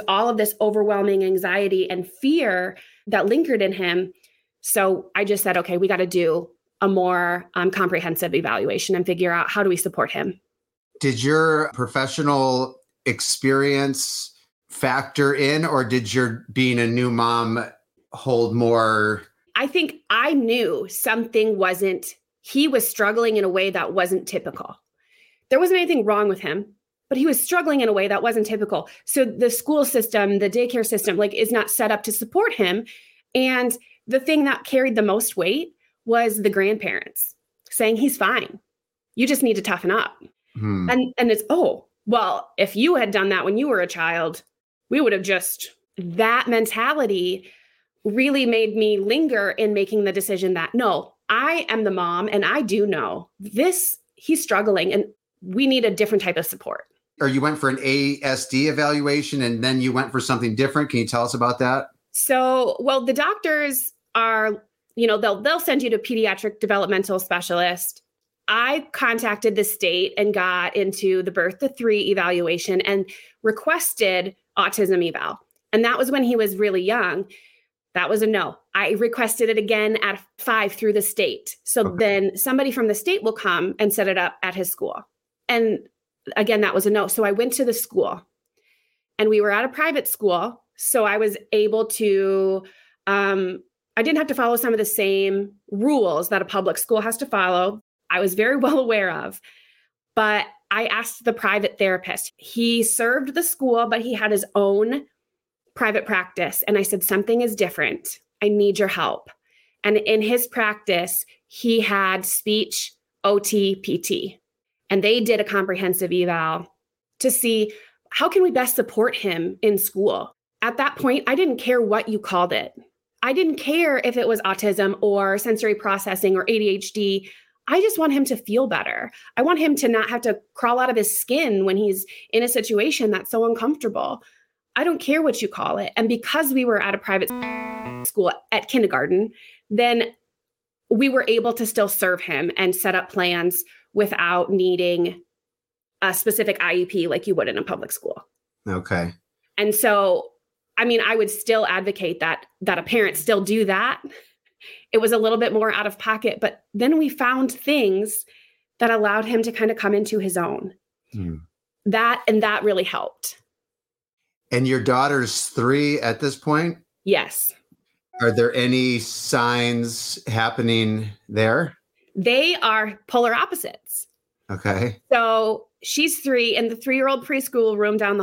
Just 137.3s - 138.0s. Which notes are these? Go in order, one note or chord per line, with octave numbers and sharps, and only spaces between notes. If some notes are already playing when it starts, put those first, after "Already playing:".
Already playing: B3
A3
B2